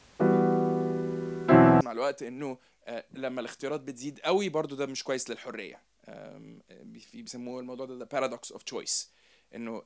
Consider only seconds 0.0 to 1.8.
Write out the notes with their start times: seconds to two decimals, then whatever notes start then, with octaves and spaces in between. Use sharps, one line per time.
0.19 E3 G3 B3 F#4
1.48 E2 B2 F#3 C4 E4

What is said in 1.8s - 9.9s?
مع الوقت إنه آه، لما الاختيارات بتزيد قوي برضو ده مش كويس للحرية. آه، في بيسموه الموضوع ده the paradox of choice. انه